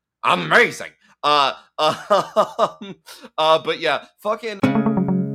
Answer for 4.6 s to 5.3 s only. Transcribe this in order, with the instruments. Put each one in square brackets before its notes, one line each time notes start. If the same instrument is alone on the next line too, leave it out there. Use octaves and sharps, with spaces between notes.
[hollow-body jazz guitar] C#3 G#3 C#4 [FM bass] C4
[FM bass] A3
A3
F#3
F#3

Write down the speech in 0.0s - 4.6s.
amazing. Uh, um, uh, but yeah, fucking.